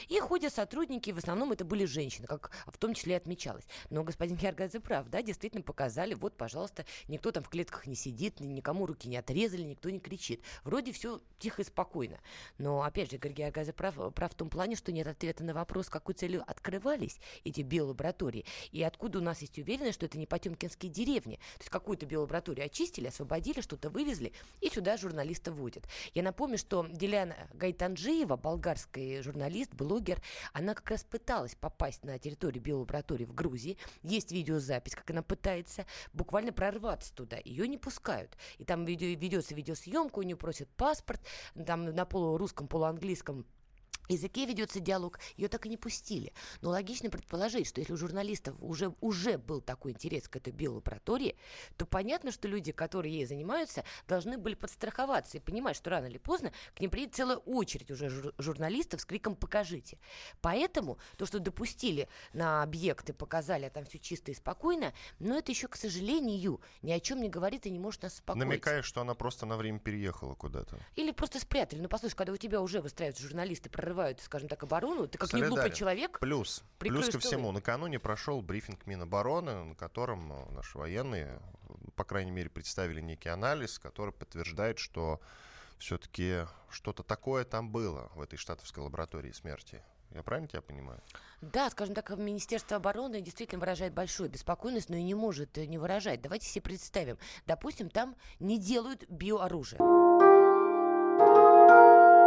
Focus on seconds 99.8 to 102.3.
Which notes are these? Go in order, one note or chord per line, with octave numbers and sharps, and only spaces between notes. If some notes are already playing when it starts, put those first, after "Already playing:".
Already playing: G#3 D#4 F4
G4
A#3 F4 G#4
A#4
G#4
A#4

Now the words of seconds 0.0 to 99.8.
И ходят сотрудники, в основном это были женщины, как в том числе отмечалось. Но господин Георгадзе прав, да, действительно показали, вот, пожалуйста, никто там в клетках не сидит, никому руки не отрезали, никто не кричит. Вроде все тихо и спокойно. Но, опять же, Георгадзе прав, прав в том плане, что нет ответа на вопрос, какой целью открывались эти биолаборатории, и откуда у нас есть уверенность, что это не потемкинские деревни. То есть какую-то биолабораторию очистили, освободили, что-то вывезли, и сюда журналиста водят. Я напомню, что Деляна Гайтанджиева, болгарский журналист, блогер, она как раз пыталась попасть на территорию биолаборатории в Грузии. Есть видеозапись, как она пытается буквально прорваться туда. Ее не пускают. И там ведется видеосъемка, у нее просят паспорт, там на полурусском, полуанглийском языке ведется диалог, ее так и не пустили. Но логично предположить, что если у журналистов уже, уже был такой интерес к этой биолаборатории, то понятно, что люди, которые ей занимаются, должны были подстраховаться и понимать, что рано или поздно к ним приедет целая очередь уже жур- журналистов с криком «покажите». Поэтому то, что допустили на объекты, показали, а там все чисто и спокойно, но это еще, к сожалению, ни о чем не говорит и не может нас успокоить. Намекаешь, что она просто на время переехала куда-то. Или просто спрятали. Ну, послушай, когда у тебя уже выстраиваются журналисты, прорываются прорывают, скажем так, оборону, ты как не глупый человек. Плюс, плюс ко всему, накануне прошел брифинг Минобороны, на котором э, наши военные, по крайней мере, представили некий анализ, который подтверждает, что все-таки что-то такое там было в этой штатовской лаборатории смерти. Я правильно тебя понимаю? Да, скажем так, Министерство обороны действительно выражает большую беспокойность, но и не может э, не выражать. Давайте себе представим. Допустим, там не делают биооружие.